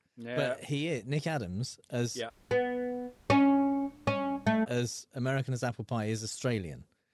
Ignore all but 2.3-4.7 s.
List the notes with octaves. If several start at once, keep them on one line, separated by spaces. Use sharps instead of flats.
B3
C#4
C#4
A3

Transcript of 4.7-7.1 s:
as American as apple pie, is Australian,